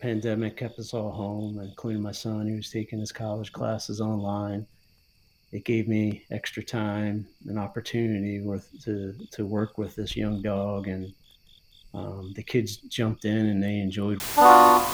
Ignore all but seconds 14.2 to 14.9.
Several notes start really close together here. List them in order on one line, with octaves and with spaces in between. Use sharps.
D4 B3 F#4 F4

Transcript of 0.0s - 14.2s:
pandemic kept us all home, including my son, who was taking his college classes online, it gave me extra time and opportunity with to to work with this young dog, and um, the kids jumped in and they enjoyed